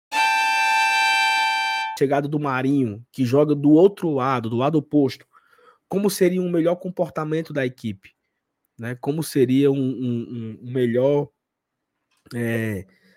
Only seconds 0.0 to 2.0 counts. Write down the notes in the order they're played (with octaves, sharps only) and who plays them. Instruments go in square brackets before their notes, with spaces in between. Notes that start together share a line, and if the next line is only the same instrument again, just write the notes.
[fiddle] G5 A5